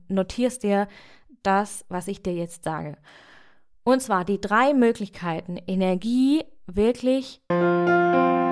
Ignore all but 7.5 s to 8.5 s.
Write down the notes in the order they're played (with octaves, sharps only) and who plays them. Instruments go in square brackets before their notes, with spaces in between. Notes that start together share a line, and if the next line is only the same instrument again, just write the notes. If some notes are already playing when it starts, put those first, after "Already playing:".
Already playing: [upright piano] F3
F4
F4
C4